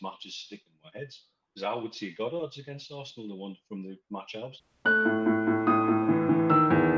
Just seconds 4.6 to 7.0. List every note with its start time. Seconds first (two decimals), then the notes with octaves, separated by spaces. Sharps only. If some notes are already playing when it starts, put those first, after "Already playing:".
4.85 A3 F#6
5.05 A2
5.26 A2
5.47 A2
5.67 A2 D#6
5.88 A2
6.08 E3
6.29 E3
6.50 D#3 E6
6.70 E2